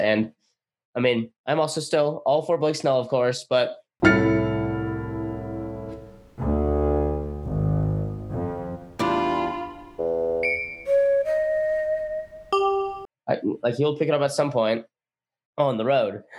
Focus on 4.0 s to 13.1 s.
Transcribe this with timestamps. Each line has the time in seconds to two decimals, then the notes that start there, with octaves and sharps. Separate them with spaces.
4.02 C2 A2 E4 F6 A6 C#7
6.40 D2
7.46 G#1
8.34 F2
8.99 E2 G3 D4 F4 B5
9.99 E2
10.43 C#7 D7
10.87 C#5
11.25 D#5
12.52 G4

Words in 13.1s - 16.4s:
I, like he'll pick it up at some point on the road.